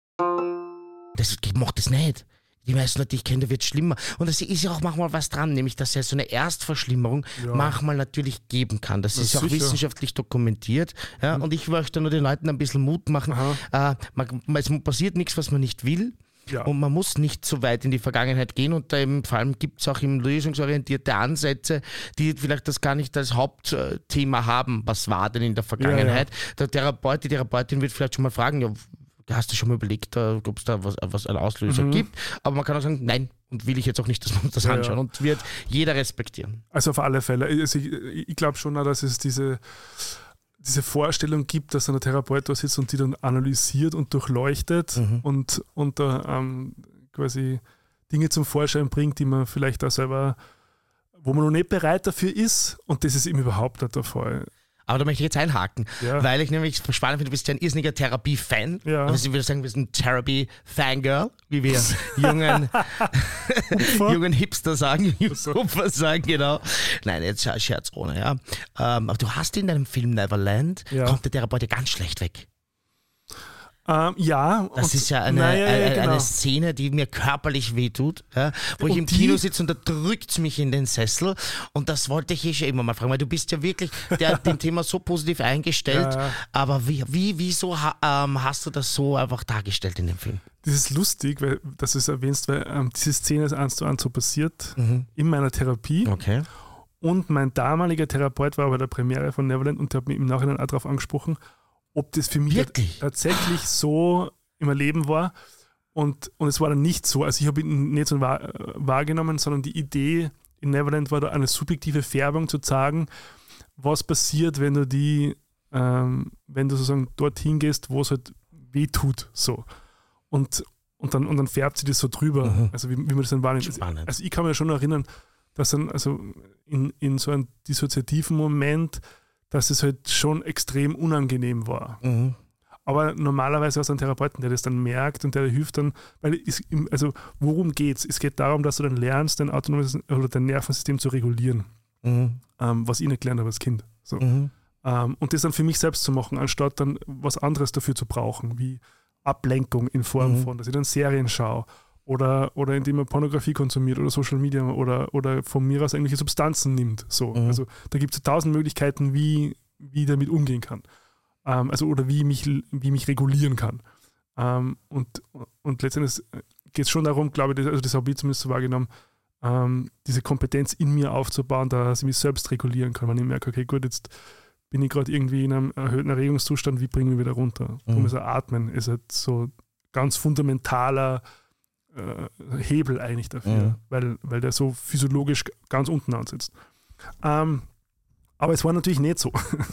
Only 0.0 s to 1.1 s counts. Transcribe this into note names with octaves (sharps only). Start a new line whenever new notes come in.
F3
E6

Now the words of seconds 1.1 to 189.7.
das, ich mach das nicht. Die meisten Leute, die ich kenne, da wird schlimmer. Und es ist ja auch manchmal was dran, nämlich dass ja so eine Erstverschlimmerung Ja. manchmal natürlich geben kann. Das ist ja auch wissenschaftlich dokumentiert. Ja? Und ich möchte nur den Leuten ein bisschen Mut machen. Äh, man, es passiert nichts, was man nicht will. Ja. Und man muss nicht so weit in die Vergangenheit gehen und da eben, vor allem gibt es auch im lösungsorientierte Ansätze, die vielleicht das gar nicht als Hauptthema haben. Was war denn in der Vergangenheit? Der Therapeut, die Therapeutin wird vielleicht schon mal fragen, ja, hast du schon mal überlegt, äh, ob es da was, was einen Auslöser gibt. Aber man kann auch sagen, nein, und will ich jetzt auch nicht, dass wir uns das Mhm. Ja, anschauen. Und wird jeder respektieren. Also auf alle Fälle. Also ich ich glaube schon, dass es diese, diese Vorstellung gibt, dass ein Therapeut da sitzt und die dann analysiert und durchleuchtet Mhm. und, und da ähm, quasi Dinge zum Vorschein bringt, die man vielleicht auch selber, wo man noch nicht bereit dafür ist. Und das ist eben überhaupt nicht der Fall. Aber da möchte ich jetzt einhaken, Ja. weil ich nämlich spannend finde, du bist ja ein irrsinniger Therapie-Fan. Ja. Also ich würde sagen, wir sind ein Therapy-Fangirl, wie wir jungen, jungen Hipster sagen, Hipster sagen, genau. Nein, jetzt Scher- Scherz ohne, ja. Ähm, aber du hast in deinem Film Neverland, Ja. kommt der Therapeut ja ganz schlecht weg. Ähm, ja. Das ist ja eine, Naja, ja, eine, genau. eine Szene, die mir körperlich wehtut, ja, wo ich Und im die- Kino sitze und da drückt mich in den Sessel. Und das wollte ich eh schon immer mal fragen, weil du bist ja wirklich der, dem Thema so positiv eingestellt. Ja. Aber wie, wie, wieso ähm, hast du das so einfach dargestellt in dem Film? Das ist lustig, weil, dass du es erwähnst, weil ähm, diese Szene ist eins zu eins so passiert Mhm. in meiner Therapie. Okay. Und mein damaliger Therapeut war bei der Premiere von Neverland und der hat mich im Nachhinein auch darauf angesprochen, ob das für mich Wirklich? tatsächlich so im Leben war. Und, und es war dann nicht so. Also ich habe ihn nicht so äh, wahrgenommen, sondern die Idee in Neverland war da eine subjektive Färbung zu zeigen, was passiert, wenn du die, ähm, wenn du sozusagen dorthin gehst, wo es halt weh tut. So. Und, und, dann, und dann färbt sie das so drüber, Mhm. also wie, wie man das dann wahrnimmt. Spannend. Also ich kann mich schon erinnern, dass dann, also in, in so einem dissoziativen Moment, dass es halt schon extrem unangenehm war. Mhm. Aber normalerweise hast du einen Therapeuten, der das dann merkt und der hilft dann, weil es, also worum geht's? Es geht darum, dass du dann lernst, dein autonomes oder dein Nervensystem zu regulieren, Mhm. ähm, was ich nicht gelernt habe als Kind. So. Mhm. Ähm, und das dann für mich selbst zu machen, anstatt dann was anderes dafür zu brauchen, wie Ablenkung in Form Mhm. von, dass ich dann Serien schaue oder, oder indem man Pornografie konsumiert oder Social Media oder, oder von mir aus irgendwelche Substanzen nimmt. So. Mhm. Also da gibt es tausend Möglichkeiten, wie, wie ich damit umgehen kann. Ähm, also oder wie ich mich, wie ich mich regulieren kann. Ähm, und, und letztendlich geht es schon darum, glaube ich, das, also das habe ich zumindest so wahrgenommen, ähm, diese Kompetenz in mir aufzubauen, dass ich mich selbst regulieren kann. Wenn ich merke, okay, gut, jetzt bin ich gerade irgendwie in einem erhöhten Erregungszustand, wie bringen wir wieder runter? Darum Mhm. ist er Atmen, ist halt so ganz fundamentaler äh, Hebel eigentlich dafür, Mhm. weil, weil der so physiologisch ganz unten ansetzt. Ähm, aber es war natürlich nicht so,